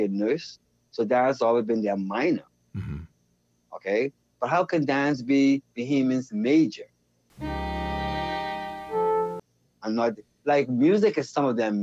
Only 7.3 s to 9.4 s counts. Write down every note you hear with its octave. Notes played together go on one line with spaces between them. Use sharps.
C#2 F3 D#4 G4
F3 A4